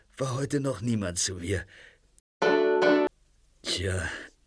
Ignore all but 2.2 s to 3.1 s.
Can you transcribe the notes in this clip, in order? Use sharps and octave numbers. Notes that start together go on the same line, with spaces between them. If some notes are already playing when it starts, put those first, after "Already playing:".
A3 D4 F#4 A4 D5
A3 D4 A4 D5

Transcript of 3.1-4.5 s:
Tja,